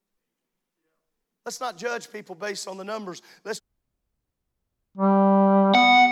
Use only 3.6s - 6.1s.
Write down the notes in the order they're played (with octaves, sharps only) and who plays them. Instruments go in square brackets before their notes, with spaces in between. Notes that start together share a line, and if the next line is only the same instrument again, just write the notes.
[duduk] G3
[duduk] B3 [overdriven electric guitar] F#5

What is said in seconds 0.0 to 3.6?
Let's not judge people based on the numbers. Let's